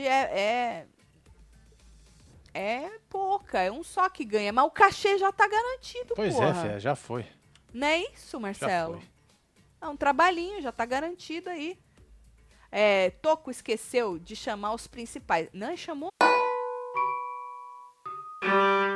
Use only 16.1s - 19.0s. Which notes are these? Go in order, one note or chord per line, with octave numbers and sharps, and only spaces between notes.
B4 A5 C6
B5 C#6 D7
D#6
G3